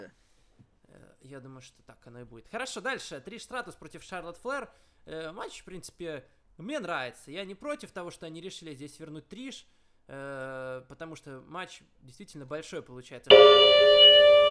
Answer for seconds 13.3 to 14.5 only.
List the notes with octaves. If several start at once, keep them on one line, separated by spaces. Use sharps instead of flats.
G#4 C5 D5 F5